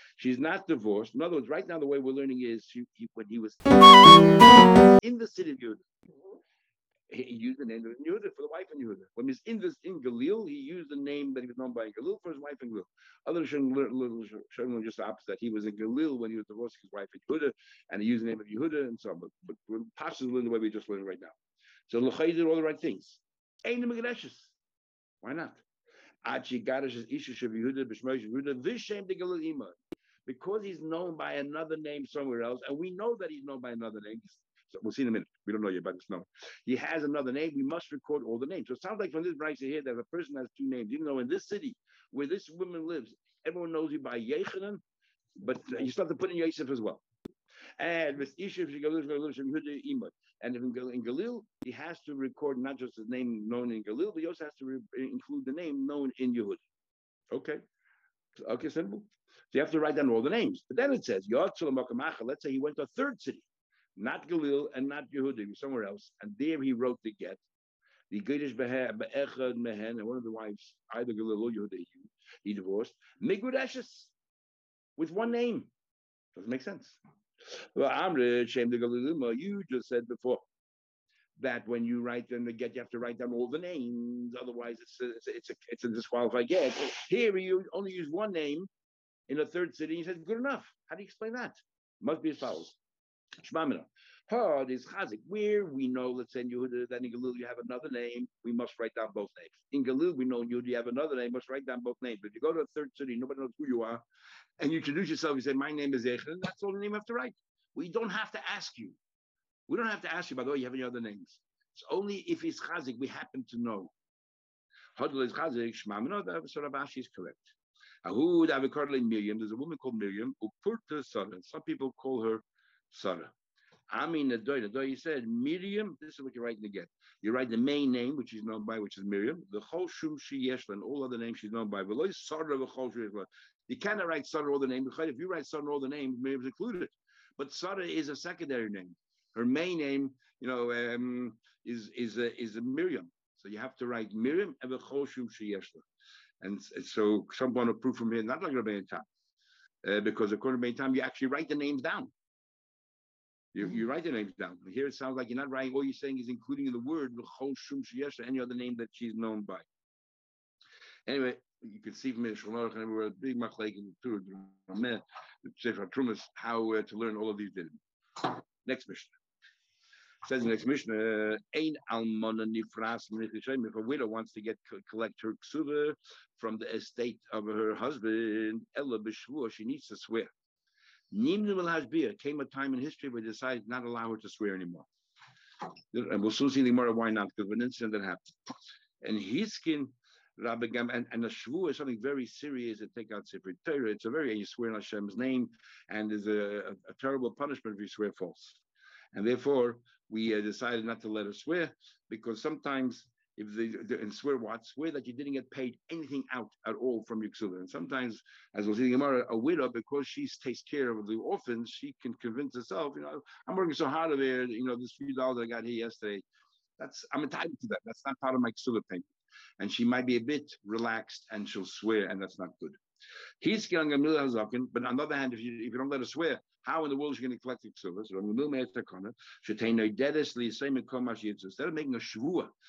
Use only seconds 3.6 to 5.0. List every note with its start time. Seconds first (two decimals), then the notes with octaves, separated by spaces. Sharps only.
3.66 C#4
3.71 G3 B3
3.81 C#6
3.94 B5
4.04 E3 G3 C#6
4.40 A#3 B5
4.48 B3
4.56 F#3 A#3
4.76 G3 B3